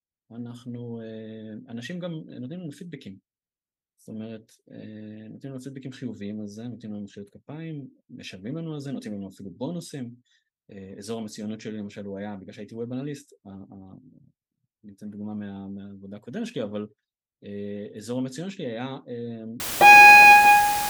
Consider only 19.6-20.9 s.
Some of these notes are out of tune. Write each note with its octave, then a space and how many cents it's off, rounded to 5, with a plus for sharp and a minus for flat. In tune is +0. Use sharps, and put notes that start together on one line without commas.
G#5 -10